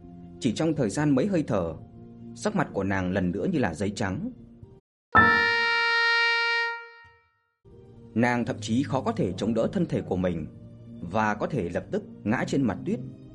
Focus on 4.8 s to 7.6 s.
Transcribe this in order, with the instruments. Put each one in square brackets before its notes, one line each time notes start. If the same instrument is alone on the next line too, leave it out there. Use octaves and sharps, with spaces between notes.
[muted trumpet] A#4 [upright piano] E6 A6